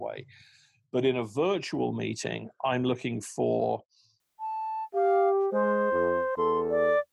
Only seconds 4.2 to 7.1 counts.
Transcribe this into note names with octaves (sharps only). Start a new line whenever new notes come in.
A5
G4 F5
G#3 C5
F2
E2 A4 C6
D5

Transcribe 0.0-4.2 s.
way. But in a virtual meeting, I'm looking for